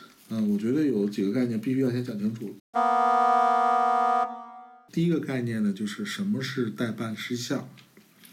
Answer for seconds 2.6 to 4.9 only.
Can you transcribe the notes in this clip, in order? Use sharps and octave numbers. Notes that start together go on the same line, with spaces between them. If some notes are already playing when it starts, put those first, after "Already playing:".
A#3 B3